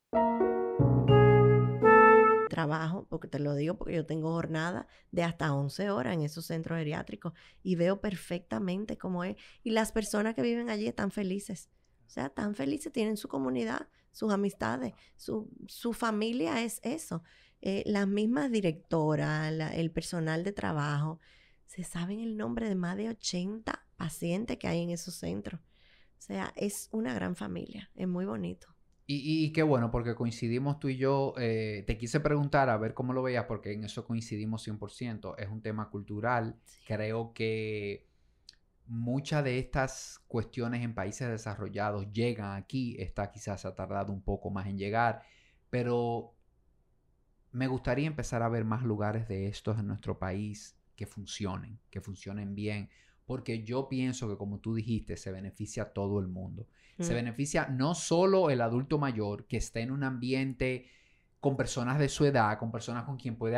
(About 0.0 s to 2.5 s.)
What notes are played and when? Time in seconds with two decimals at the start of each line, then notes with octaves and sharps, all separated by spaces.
0.13 A#3 E5 A#5
0.40 F#4 A#4
0.79 B1 C#3 C#4
1.08 B1 G#4 F7
1.82 A3 B3 A4